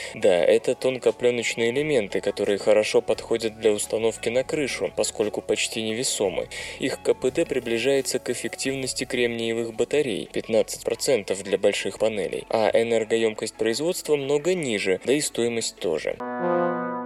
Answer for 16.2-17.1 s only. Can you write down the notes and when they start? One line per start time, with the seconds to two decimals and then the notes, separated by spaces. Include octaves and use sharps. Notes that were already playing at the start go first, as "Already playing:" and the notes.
Already playing: B2 B3
16.40 F3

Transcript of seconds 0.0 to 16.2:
Да, это тонкопленочные элементы, которые хорошо подходят для установки на крышу, поскольку почти невесомы. Их КПД приближается к эффективности кремниевых батарей– 15% для больших панелей, а энергоемкость производства много ниже, да и стоимость тоже.